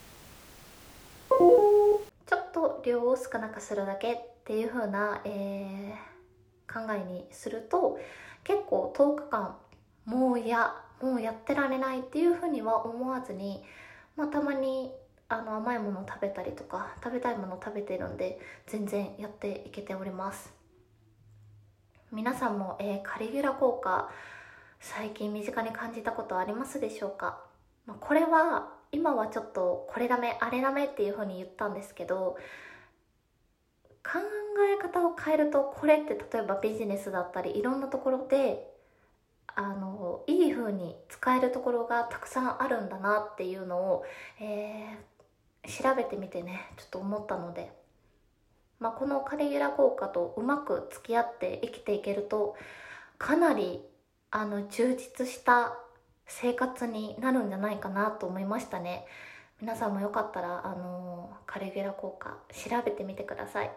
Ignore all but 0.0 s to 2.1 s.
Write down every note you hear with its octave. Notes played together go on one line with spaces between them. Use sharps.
C5
F4
B4
G#4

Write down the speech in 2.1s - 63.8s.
ちょっと量を少なくするだけっていう風な、えー考えにすると 結構10日間 もう嫌もうやってられないっていう風には思わずにまあたまにあの甘いものを食べたりとか食べたいものを食べてるんで全然やっていけております。皆さんも、えーカリギュラ効果最近身近に感じたことありますでしょうか、まあ、これは今はちょっとこれダメあれダメっていう風に言ったんですけど考え方を変えるとこれって例えばビジネスだったりいろんなところであのいい風に使えるところがたくさんあるんだなっていうのを、えー調べてみてね、ちょっと思ったので、まあ、このカリギュラ効果とうまく付き合って生きていけると、かなり、あの、充実した生活になるんじゃないかなと思いましたね。皆さんもよかったら、あの、カリギュラ効果調べてみてください。